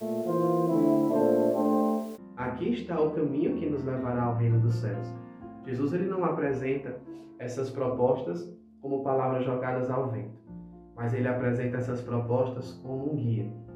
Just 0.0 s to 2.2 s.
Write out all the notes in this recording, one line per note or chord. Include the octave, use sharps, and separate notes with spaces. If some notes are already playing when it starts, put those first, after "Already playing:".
Already playing: A#2 A3
E3 A#3 F4 C5
D3 A3 C4 E4
A#2 A3 D4 A4 C5
A3 D4 G4 C5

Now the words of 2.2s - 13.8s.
aqui está o caminho que nos levará ao reino dos céus. Jesus ele não apresenta essas propostas como palavras jogadas ao vento, mas ele apresenta essas propostas como um guia,